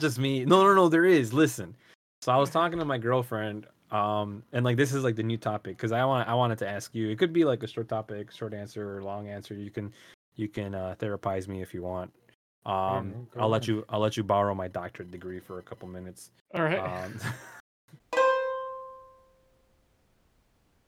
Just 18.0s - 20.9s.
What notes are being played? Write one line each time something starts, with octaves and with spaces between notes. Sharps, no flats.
B4 C5